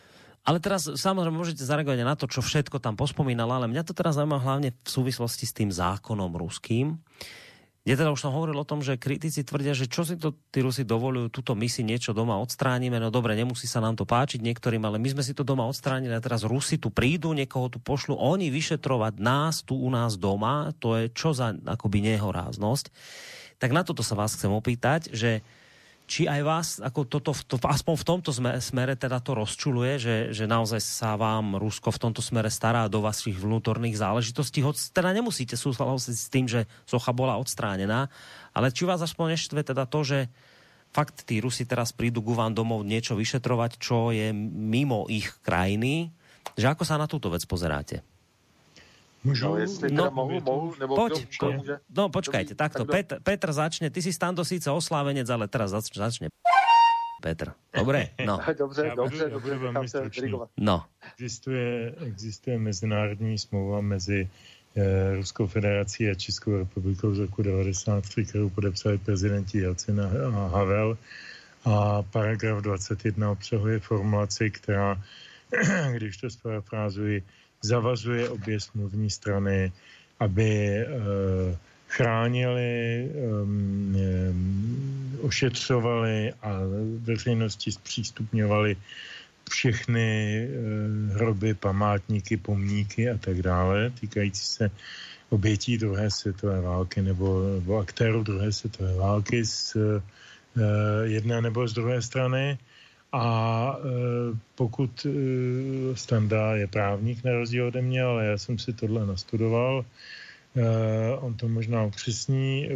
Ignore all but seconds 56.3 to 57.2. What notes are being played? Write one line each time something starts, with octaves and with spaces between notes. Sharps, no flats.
F5
C6
G5
F#5
A#5